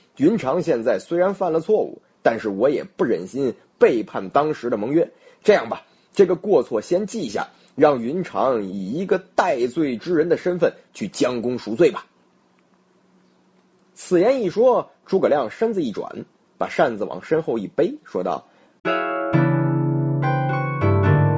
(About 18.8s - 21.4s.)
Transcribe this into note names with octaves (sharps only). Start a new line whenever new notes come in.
E4 F#4 G#4 C#5 E5 F5
C#3 E3 B3 D4 E4
B4 C5 G5
F#4 C#6
G2 A3 E4
G#2 D3 A3 A#3 D4 F#4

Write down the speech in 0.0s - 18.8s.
云长现在虽然犯了错误，但是我也不忍心背叛当时的盟约。这样吧，这个过错先记下，让云长以一个戴罪之人的身份去将功赎罪吧。此言一说，诸葛亮身子一转，把扇子往身后一背，说道